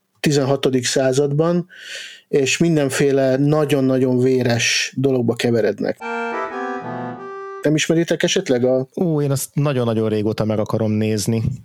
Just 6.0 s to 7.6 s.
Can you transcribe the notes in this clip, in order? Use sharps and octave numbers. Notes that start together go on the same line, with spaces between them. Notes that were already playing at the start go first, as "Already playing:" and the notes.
A#3 A#4 G5 A5
E4 G4 A4 B4 D#5
B3 C4 G4 G#5
B2 E3 F3 A3 B3
G4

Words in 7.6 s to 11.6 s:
Nem ismeritek esetleg a... Ú, én azt nagyon-nagyon régóta meg akarom nézni.